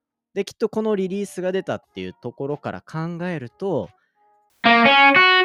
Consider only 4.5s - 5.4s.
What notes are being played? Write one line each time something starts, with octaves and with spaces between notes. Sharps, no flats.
A#3
C#4
F#4